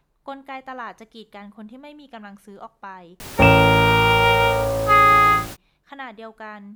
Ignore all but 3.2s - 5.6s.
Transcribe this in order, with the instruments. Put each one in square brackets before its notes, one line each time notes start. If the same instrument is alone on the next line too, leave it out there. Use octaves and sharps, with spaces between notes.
[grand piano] A1 E7 [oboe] A#4
[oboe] G#4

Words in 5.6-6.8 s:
ขณะเดียวกัน